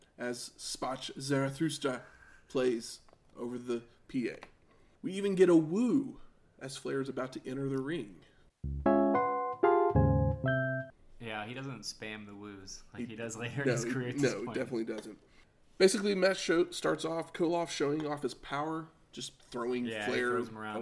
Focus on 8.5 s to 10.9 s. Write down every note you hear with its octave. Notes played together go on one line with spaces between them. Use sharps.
C#2
G#3 C#4 F4 C#5 E5 G#5
B4 F#5 C6
F4 G4 G#4 F5 A5 C6
D#2 G#2 C#3 C5 G#5
C3 E5 G6